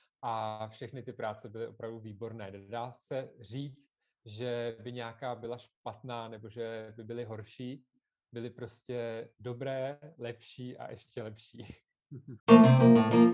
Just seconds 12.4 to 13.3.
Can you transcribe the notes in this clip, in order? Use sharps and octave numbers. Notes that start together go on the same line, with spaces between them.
F3 A3 A#3
C3 C4
F3 A#3
A2
F3 A#3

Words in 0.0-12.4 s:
a všechny ty práce byly opravdu výborné. Dá se říct, že by nějaká byla špatná nebo že by byly horší, byly prostě dobré, lepší a ještě lepší.